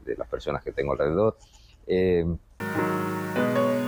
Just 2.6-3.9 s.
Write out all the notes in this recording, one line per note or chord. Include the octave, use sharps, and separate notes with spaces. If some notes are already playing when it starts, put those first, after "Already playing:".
Already playing: G#2 D#3 F#3 A#4
G#2 D#3 F#3
B2 G#3 B4
C#5